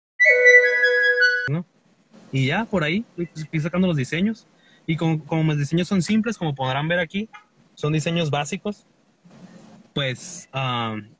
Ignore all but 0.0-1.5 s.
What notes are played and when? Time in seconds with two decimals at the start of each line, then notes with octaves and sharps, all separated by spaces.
0.20 B6
0.25 D#5 C#7
0.30 B4
0.45 B6
0.64 G#6
0.82 G#6
1.01 G#6
1.20 F#6